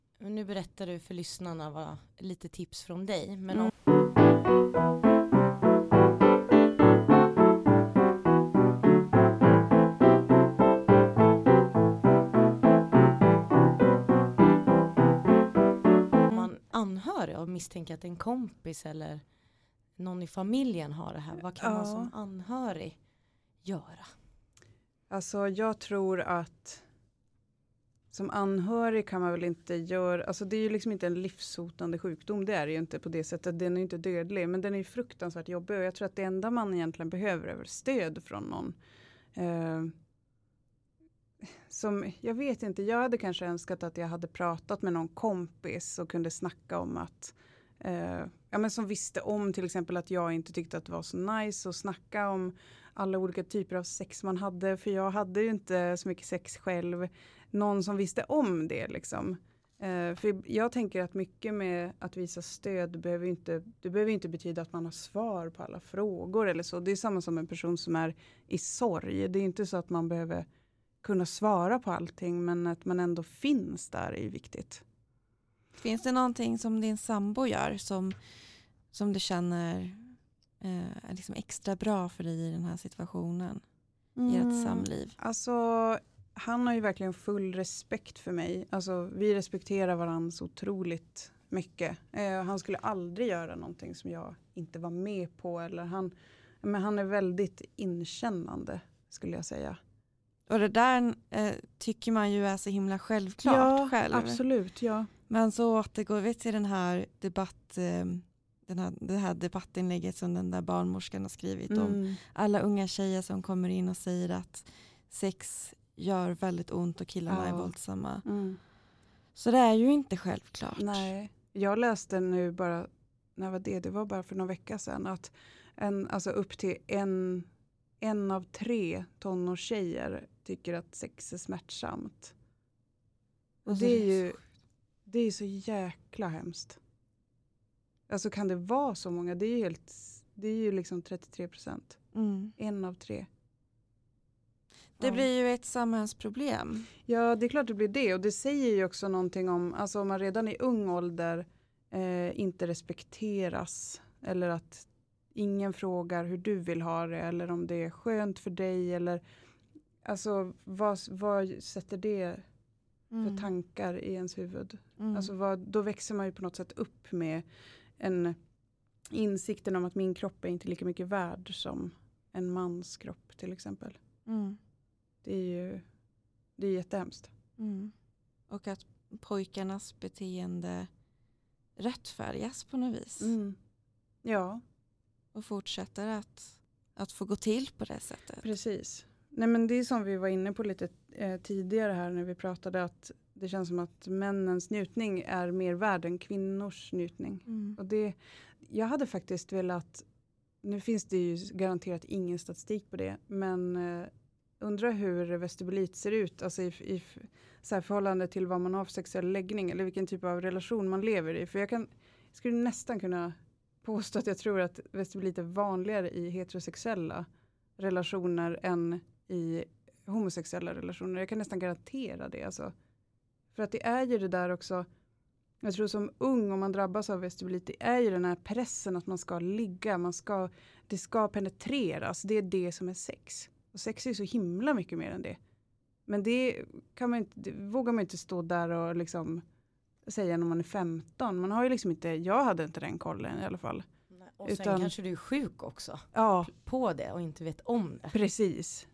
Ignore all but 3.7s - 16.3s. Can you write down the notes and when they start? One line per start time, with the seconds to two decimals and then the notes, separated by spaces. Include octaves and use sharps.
3.87 D3 F#3 B3
4.16 A2 E3 B3 D4 G4
4.45 F#3 B3 F#4
4.74 E3 B3 E4 B4
5.03 A3 C4 E4
5.32 C3 G3 C4
5.62 F#3 A3 E4 B4
5.91 A2 E3 G3 B3 F#4
6.20 G3 B3 D4 A4 C5
6.49 A3 D4 G4 B4
6.79 A2 F#3 B3 D4 A4
7.08 D3 A3 C4 F#4 A4
7.37 F#3 A3 E4 A4
7.66 A2 G3 D4
7.96 G3 C4 F#4
8.25 E3 B3 F#4
8.54 B2 G3 D4
8.83 D3 F#3 A3
9.13 A2 F#3 C4 E4
9.41 A2 E3 G3 C4
9.71 E3 A3 C4
10.00 B2 F#3 C4 E4 G4
10.29 C3 F#3 C4 E4 A4
10.59 G3 C4 E4 A4 C5
10.88 A2 G3 D4 G4 C5
11.16 A2 E3 A3 E4 A4
11.46 C3 F#3 C4 G4 B4
11.75 A2 E3 A3
12.04 C3 G3 B3 E4
12.34 B2 A3 E4
12.63 E3 A3 C4 E4
12.92 C3 F#3 A3 E4
13.21 A2 E3 G3
13.50 C3 E3 B3 D4 F#4
13.80 B2 G3 C4 G4 B4
14.09 B2 F#3 C4 F#4
14.38 E3 G3 B3 D4
14.67 E3 G3 C4
14.97 C3 E3 B3
15.25 F#3 A3 C4
15.55 G3 B3 E4
15.84 F#3 A3 D4
16.13 E3 A3 C4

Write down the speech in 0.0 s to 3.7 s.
Nu berättar du för lyssnarna vad, lite tips från dig men Mm.